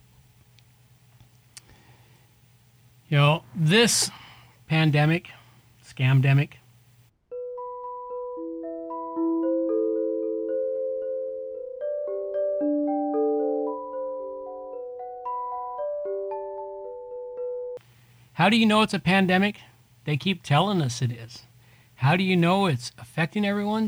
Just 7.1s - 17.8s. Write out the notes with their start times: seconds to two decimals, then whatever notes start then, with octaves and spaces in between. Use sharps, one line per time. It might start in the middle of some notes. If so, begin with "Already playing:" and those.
7.32 B4
7.58 B5
7.84 B5
8.10 B4
8.37 E4
8.63 E5
8.90 B5
9.16 E4
9.43 C5
9.69 A4
9.96 C5
10.23 A4
10.49 C5
10.75 C5
11.02 C5
11.29 C5
11.55 B4
11.81 D5
12.07 G4
12.34 D5
12.61 D4
12.87 G5
13.14 A4
13.40 C5
13.67 B5
13.93 C5
14.20 G4
14.46 F#5
14.73 B4
14.99 F#5
15.25 B5
15.52 F#5
15.78 D5
16.05 G4
16.31 A5
16.58 A5
16.85 B4
17.11 B4
17.37 B4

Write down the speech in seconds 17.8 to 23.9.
how do you know it's a pandemic? They keep telling us it is. How do you know it's affecting everyone?